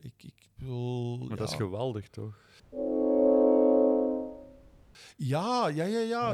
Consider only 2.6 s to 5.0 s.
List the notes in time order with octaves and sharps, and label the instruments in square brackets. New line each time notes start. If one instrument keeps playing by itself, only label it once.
[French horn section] C4 D#4 F4 A4 C#5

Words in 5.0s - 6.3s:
Ja, ja, ja, ja.